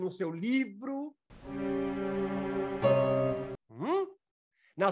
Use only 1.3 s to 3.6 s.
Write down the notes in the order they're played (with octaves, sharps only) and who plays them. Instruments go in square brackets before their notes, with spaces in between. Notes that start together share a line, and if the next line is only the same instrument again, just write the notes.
[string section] C#3 G3
[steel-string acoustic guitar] C3 C#5 D#5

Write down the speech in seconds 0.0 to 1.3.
no seu livro,